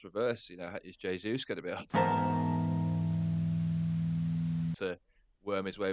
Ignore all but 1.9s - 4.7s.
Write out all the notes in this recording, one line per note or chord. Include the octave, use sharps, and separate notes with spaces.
E2 G#2 B3 A#4 C5 A5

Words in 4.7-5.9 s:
to worm his way